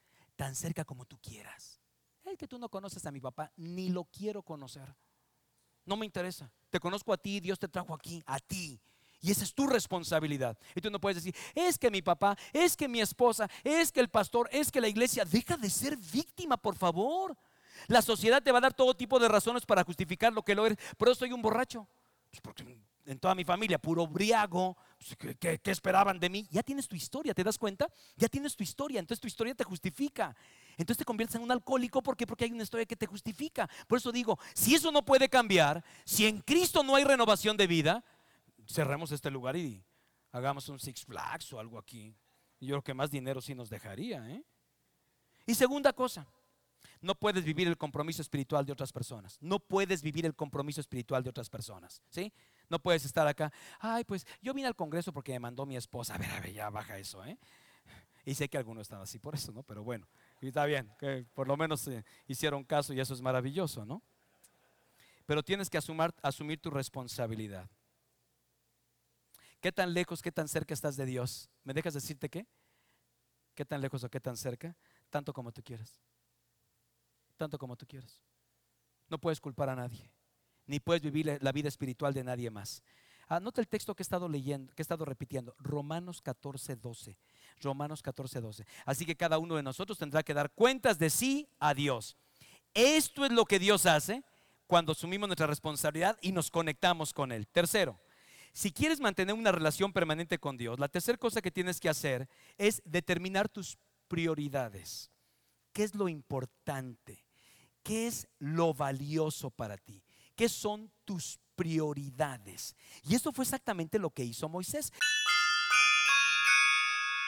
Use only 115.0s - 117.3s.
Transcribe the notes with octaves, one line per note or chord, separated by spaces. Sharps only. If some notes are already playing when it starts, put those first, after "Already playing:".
F#6 A6 E7 F#7
D#6 F6 C7 E7
D#6 F#6 D7 D#7 F7
C#6 G#6 D#7 E7
F#6 C#7 D#7 E7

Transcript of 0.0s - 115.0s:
Tan cerca como tú quieras. es que tú no conoces a mi papá, ni lo quiero conocer. No me interesa. Te conozco a ti, Dios te trajo aquí, a ti. Y esa es tu responsabilidad. Y tú no puedes decir, es que mi papá, es que mi esposa, es que el pastor, es que la iglesia. Deja de ser víctima, por favor. La sociedad te va a dar todo tipo de razones para justificar lo que lo eres. Pero soy un borracho. Pues porque en toda mi familia, puro briago. Pues, ¿Qué, esperaban de mí? Ya tienes tu historia, ¿te das cuenta? Ya tienes tu historia, entonces tu historia te justifica. Entonces te conviertes en un alcohólico, ¿por qué? Porque hay una historia que te justifica. Por eso digo, si eso no puede cambiar, si en Cristo no hay renovación de vida, cerremos este lugar y hagamos un Six Flags o algo aquí. Yo creo que más dinero sí nos dejaría. ¿eh? Y segunda cosa, no puedes vivir el compromiso espiritual de otras personas. No puedes vivir el compromiso espiritual de otras personas. ¿sí? No puedes estar acá. Ay, pues yo vine al Congreso porque me mandó mi esposa. A ver, a ver, ya baja eso. ¿eh? Y sé que algunos están así por eso, ¿no? Pero bueno, y está bien, que por lo menos eh, hicieron caso y eso es maravilloso, ¿no? Pero tienes que asumir, asumir tu responsabilidad. ¿Qué tan lejos, qué tan cerca estás de Dios? ¿Me dejas decirte qué? ¿Qué tan lejos o qué tan cerca? Tanto como tú quieras. Tanto como tú quieras. No puedes culpar a nadie ni puedes vivir la vida espiritual de nadie más. Anota el texto que he estado leyendo, que he estado repitiendo, Romanos 14, 12. Romanos 14, 12. Así que cada uno de nosotros tendrá que dar cuentas de sí a Dios. Esto es lo que Dios hace cuando asumimos nuestra responsabilidad y nos conectamos con Él. Tercero, si quieres mantener una relación permanente con Dios, la tercera cosa que tienes que hacer es determinar tus prioridades. ¿Qué es lo importante? ¿Qué es lo valioso para ti? ¿Qué son tus prioridades? Y esto fue exactamente lo que hizo Moisés.